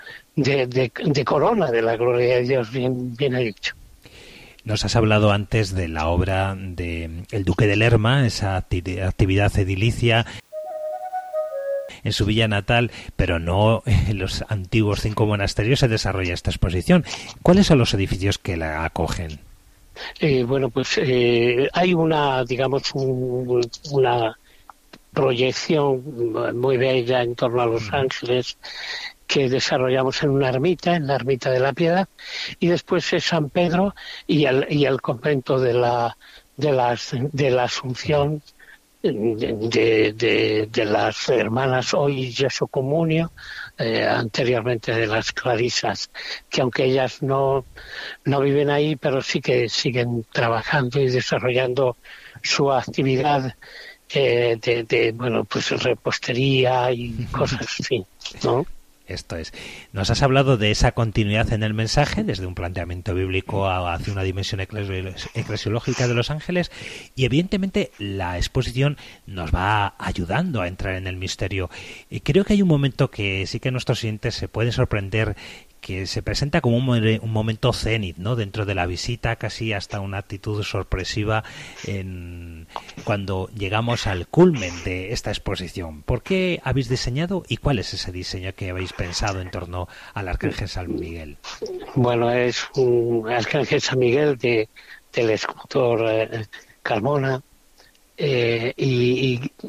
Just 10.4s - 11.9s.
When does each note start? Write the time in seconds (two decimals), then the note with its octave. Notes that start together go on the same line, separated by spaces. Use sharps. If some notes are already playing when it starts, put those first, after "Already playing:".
10.52 D#5
10.66 F#5
10.71 D#5
10.82 D#5
10.91 F#5
11.02 F#5
11.12 F#5
11.33 D#5
11.52 C#5